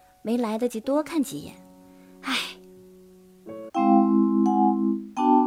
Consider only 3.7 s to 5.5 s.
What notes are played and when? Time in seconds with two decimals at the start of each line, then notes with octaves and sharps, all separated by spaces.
3.74 G#3 C4 E4 F5 G5
4.46 F#5 G#5
5.17 B3 D4 F#4 G5 A5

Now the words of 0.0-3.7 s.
没来得及多看几眼。唉，